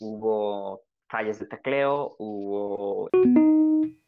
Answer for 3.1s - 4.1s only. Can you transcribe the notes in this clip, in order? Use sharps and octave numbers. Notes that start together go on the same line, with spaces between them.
F#4
B3
D#4